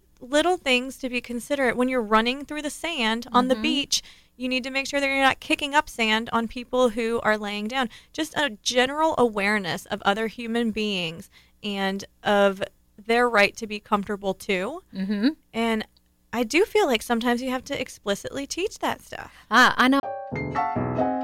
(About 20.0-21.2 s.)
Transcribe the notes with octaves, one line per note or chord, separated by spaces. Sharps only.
C#5 D5 G5
E1 D2 C7
F5 F#5 A5 C#6 E6 B6
B1 E2
C4 D#5 F#5 G#5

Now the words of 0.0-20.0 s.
little things to be considerate when you're running through the sand on the beach you need to make sure that you're not kicking up sand on people who are laying down just a general awareness of other human beings and of their right to be comfortable too Mm-hmm. and i do feel like sometimes you have to explicitly teach that stuff Ah, I know.